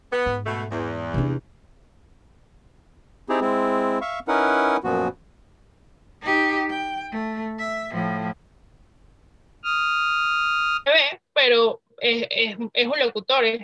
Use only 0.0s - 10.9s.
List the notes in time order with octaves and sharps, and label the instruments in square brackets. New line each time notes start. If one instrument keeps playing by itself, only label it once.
[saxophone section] B3
[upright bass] G#2
[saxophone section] B2 A3
E2
[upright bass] C3 D4
[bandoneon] C4 D#4 E4 G4 G#4
G#3 C4 E4
E5 F5 C#6
C#4 D#4 E4 A#4 B4 F#5
F#2 A#2 F3 B3 F#4
[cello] D#4 G4
G5
A3
E5
A2 F3
[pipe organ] D#6 F6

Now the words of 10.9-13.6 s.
ve, pero es, es, es un locutor,